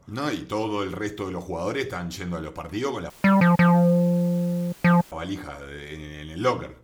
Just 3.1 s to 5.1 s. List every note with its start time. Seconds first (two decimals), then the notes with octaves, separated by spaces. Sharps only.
3.24 G3
3.41 F3
3.59 F3
4.84 F3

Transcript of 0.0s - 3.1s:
No, y todo el resto de los jugadores están yendo a los partidos con la